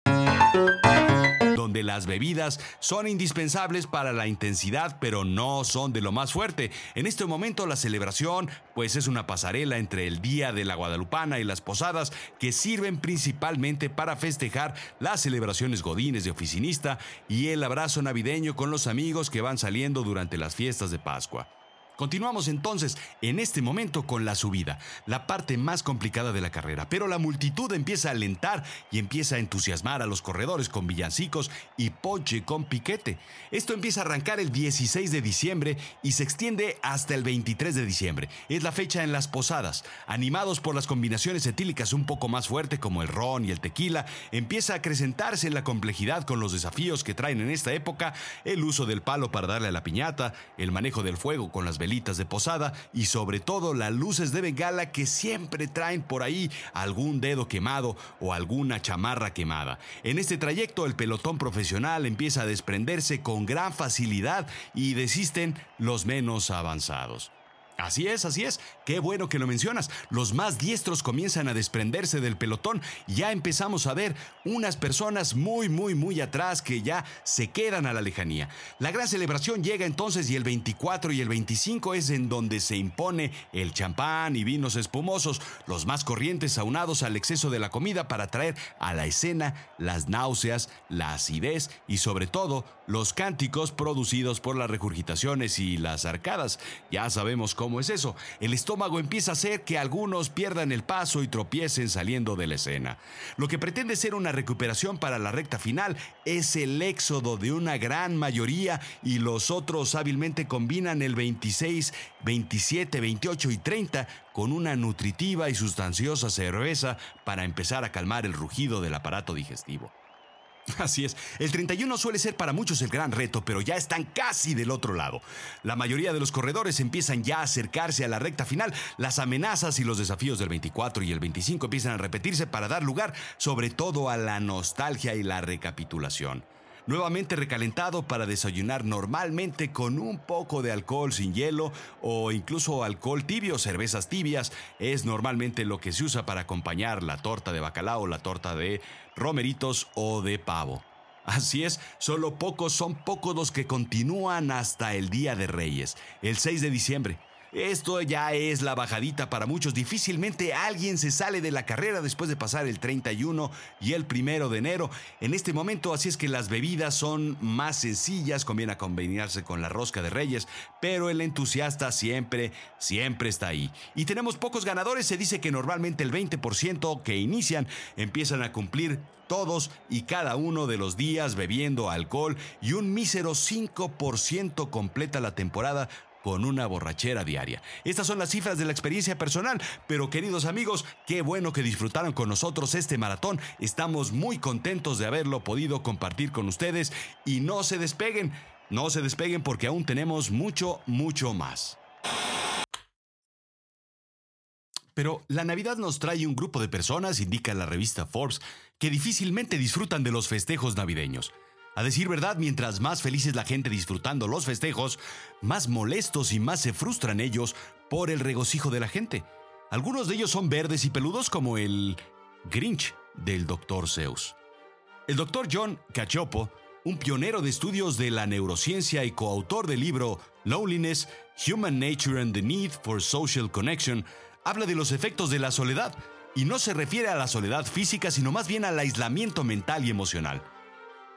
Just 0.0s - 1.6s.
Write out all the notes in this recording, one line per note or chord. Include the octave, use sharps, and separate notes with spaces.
C#3
F#1
A5
F#3
G6
B1
D#4
C#3
B6
A#3